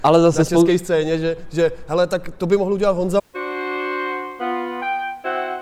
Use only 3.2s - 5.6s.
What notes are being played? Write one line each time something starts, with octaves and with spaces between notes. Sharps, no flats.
D4 F#4 C5
B3 F4
G5
C4 E4 F#4 C5 F#5